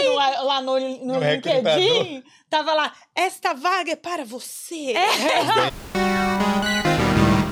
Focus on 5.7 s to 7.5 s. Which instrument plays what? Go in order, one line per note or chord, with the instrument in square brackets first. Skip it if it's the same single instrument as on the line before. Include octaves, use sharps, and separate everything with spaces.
[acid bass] G3 [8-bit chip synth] F#4
[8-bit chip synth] G#3
[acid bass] G#3 [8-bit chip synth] F#6 B6
[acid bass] D#3 [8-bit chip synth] C4 F4
[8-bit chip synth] D#2 B2 G3
C#2 A2 G3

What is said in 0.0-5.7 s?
que no- lá no, no, No LinkedIn tava lá, esta vaga é para você.